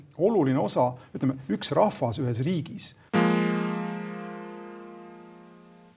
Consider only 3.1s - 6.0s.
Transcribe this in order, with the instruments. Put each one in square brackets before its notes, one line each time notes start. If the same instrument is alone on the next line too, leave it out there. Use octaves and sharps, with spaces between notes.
[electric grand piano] F3 G#3 A#3